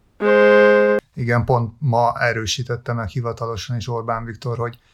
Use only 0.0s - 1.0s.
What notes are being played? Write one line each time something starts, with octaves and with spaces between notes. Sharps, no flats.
G#3 C5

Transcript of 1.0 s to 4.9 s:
Igen, pont ma erősítette meg hivatalosan is Orbán Viktor, hogy